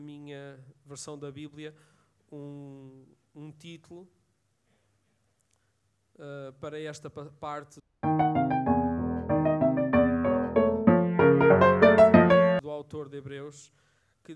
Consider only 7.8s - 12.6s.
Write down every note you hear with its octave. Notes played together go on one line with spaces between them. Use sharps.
D#3 G5
F#5
C3 F5
G5
E2 G#5
E1
D#3 D5
D#5
C3 E5
D5
E2 D5
E1 C#5
A3 C#5
F3 C#5
C#3 A#4
A#4
F#2
C5
A3 D5
E5
F3 D#5
C#5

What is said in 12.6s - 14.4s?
do autor de Hebreus que